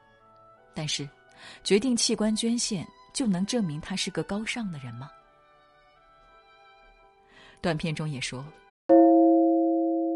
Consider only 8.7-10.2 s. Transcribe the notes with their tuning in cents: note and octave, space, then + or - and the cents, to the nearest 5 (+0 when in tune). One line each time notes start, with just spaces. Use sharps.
E4 +0 C#5 -45 F5 -15